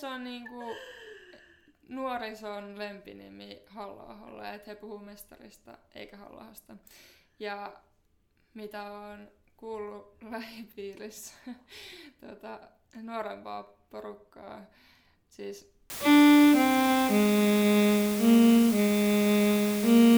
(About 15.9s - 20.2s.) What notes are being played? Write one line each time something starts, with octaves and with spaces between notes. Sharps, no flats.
D4
C4
G#3
A#3
G#3
A#3